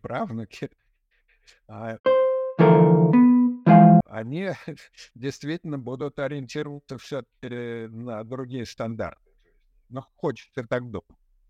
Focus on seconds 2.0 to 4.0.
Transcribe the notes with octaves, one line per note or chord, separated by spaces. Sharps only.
C5
D2 E3 F3 A4 A#4
B3
E3 F3 G#3 F5